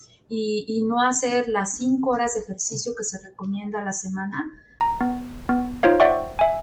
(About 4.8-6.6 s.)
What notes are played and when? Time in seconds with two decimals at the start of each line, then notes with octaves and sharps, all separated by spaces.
4.81 A#5
5.01 B3
5.49 B3
5.83 D#4 F4 C5 C#5 F5
6.00 C5 D5 E5 F#5 G5 C#6
6.39 E5 G#5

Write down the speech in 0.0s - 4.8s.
y, y, no hacer las cinco horas de ejercicio que se recomienda a la semana,